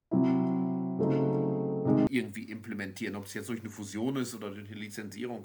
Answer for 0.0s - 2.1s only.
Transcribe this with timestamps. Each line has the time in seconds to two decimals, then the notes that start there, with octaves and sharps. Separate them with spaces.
0.11 C3 F#3 C4 E4
0.99 C#3 F#3 A3 C4 D#4
1.85 C3 D#3 G#3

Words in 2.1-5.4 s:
irgendwie implementieren, ob es jetzt durch eine Fusion ist oder durch eine Lizenzierung